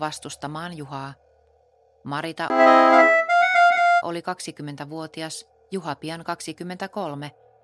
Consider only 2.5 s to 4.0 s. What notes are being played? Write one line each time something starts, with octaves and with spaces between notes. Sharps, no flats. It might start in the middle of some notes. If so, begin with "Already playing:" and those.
Already playing: C4 E4 G#4
E5
D#5
F5
E5
F5
F#5
F5
F#5
F5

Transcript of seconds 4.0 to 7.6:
oli 20-vuotias, Juha pian 23,